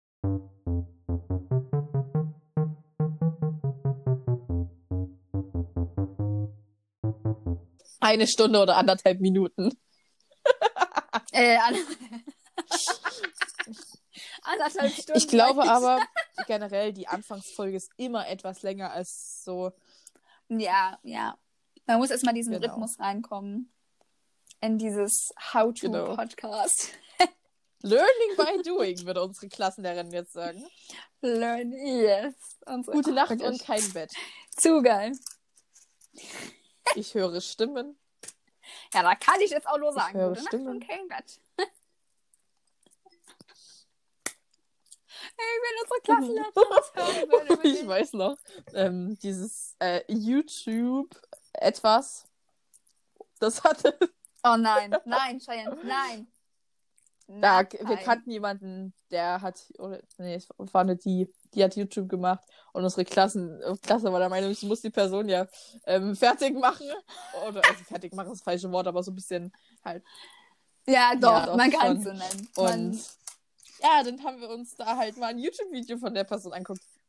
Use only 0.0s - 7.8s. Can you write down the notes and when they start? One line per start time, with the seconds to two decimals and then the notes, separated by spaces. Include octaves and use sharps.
0.24 G2
0.67 F2
1.09 F2
1.30 F#2
1.51 C3
1.73 D3
1.94 C#3
2.15 D#3
2.57 D#3
3.00 D#3
3.21 E3
3.42 D#3
3.64 C#3
3.85 C#3
4.06 C3
4.27 B2
4.49 F2
4.91 F#2
5.34 G2
5.54 F2
5.76 F2
5.97 G2
6.19 G#2
7.04 A2
7.25 A2
7.46 F2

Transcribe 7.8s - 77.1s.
Eine Stunde oder anderthalb Minuten. Äh, an anderthalb Stunden. Ich glaube aber generell, die Anfangsfolge ist immer etwas länger als so. Ja, ja. Man muss erstmal diesen Genau. Rhythmus reinkommen. In dieses How-to-Podcast. Learning by doing, würde unsere Klassenlehrerin jetzt sagen. Learn, yes. Unsere- Gute Nacht Wirklich. und kein Bett. Zu geil. Ich höre Stimmen. Ja, da kann ich jetzt auch nur Ich sagen. höre Gute Nacht Stimmen. und kein Bett. Ey, wenn unsere Klassenlehrerin das hören würde. ich weiß noch. Ähm, dieses äh, YouTube etwas. Das hatte. Oh nein, nein, Cheyenne, nein. Da, Nein. wir kannten jemanden, der hat. Oder, nee, es war eine die. Die hat YouTube gemacht und unsere Klassen, Klasse war der Meinung, ich muss die Person ja ähm, fertig machen. Oder also fertig machen ist das falsche Wort, aber so ein bisschen halt Ja, doch, Ja, doch, man kann es so nennen. Und ja, dann haben wir uns da halt mal ein YouTube-Video von der Person angeguckt.